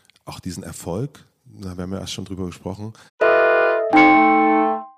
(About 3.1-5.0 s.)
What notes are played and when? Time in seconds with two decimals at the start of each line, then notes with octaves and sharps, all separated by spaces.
3.21 F4 G4 A4 B4 D#5 E5
3.93 F2 D#4 G5 C6 C#7
4.14 A3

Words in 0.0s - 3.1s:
auch diesen Erfolg, da haben wir erst schon drüber gesprochen,